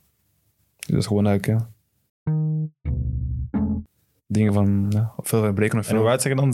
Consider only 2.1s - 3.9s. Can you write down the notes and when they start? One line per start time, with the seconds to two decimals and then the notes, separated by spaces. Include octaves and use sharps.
2.27 D#3
2.85 D1 B1
3.54 E1 G#3 A3 C#4